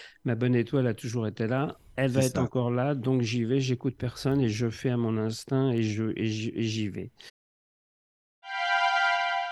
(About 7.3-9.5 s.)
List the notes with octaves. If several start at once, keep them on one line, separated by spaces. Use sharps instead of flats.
F5 G5 B5 F6 G6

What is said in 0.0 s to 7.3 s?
ma bonne étoile a toujours été là. Elle va être ça. encore là. Donc j'y vais, j'écoute personne et je fais à mon instinct et je et j'y et j'y vais.